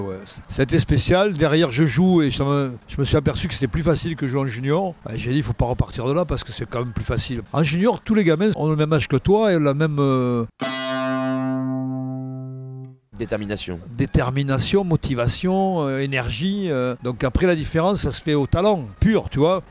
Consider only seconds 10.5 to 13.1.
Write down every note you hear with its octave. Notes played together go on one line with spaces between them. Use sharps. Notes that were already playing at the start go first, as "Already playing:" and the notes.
C3 E5